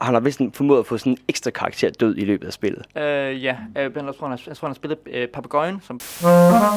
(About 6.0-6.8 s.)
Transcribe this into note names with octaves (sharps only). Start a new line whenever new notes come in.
F3
A#3
G#3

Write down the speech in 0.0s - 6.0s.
Han har vist formået at få sådan en ekstra karakter død i løbet af spillet. Øh, ja, øh, jeg tror, han har, jeg tror, han har spillet øh, Papagøjen, som